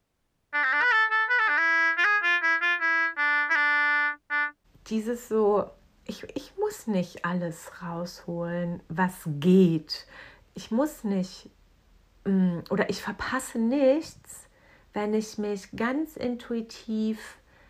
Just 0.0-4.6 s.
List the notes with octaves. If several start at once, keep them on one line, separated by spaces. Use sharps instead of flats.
D4
C4
D4
B4
A4
A4
B4
A4
D4
E4
F4
G#4
F4
E4
F4
E4
D4
E4
D4
D4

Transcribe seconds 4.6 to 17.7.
dieses so, ich, ich muss nicht alles rausholen, was geht. Ich muss nicht mm, oder ich verpasse nichts, wenn ich mich ganz intuitiv